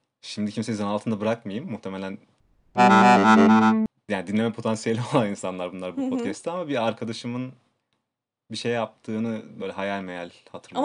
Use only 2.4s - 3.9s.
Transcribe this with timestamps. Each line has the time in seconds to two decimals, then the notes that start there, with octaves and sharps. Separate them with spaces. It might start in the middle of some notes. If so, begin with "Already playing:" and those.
2.78 B2 G3
2.89 A2
3.02 B2
3.17 G2
3.24 A2 A3
3.36 G2
3.48 A2
3.60 A2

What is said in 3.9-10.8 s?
yani dinleme potansiyeli olan insanlar bunlar bu podcast'te ama bir arkadaşımın bir şey yaptığını böyle hayal meyal hatırlıyorum.